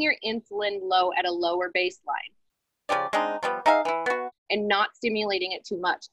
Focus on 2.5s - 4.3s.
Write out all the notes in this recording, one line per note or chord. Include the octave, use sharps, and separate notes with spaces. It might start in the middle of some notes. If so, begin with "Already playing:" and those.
C#3 F3 G4 D5
G#3 C4 D4 D#4
F3 G3 B3
D#4 G#4 E5 F5
E3 E4
B3 F#4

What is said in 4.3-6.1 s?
and not stimulating it too much.